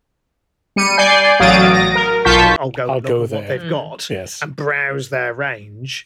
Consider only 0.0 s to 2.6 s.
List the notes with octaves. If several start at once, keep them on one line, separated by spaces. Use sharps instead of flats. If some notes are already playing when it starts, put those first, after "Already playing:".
G3 C#7 D#7
D5 G#5 G6 C7
A1 F#3 F5 D#6 A6 D7
A#6
A#4
B1 F4 A5 C#6 G6 B6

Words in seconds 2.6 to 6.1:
I'll go I'll look go at what there. they've got Yes. and browse their range.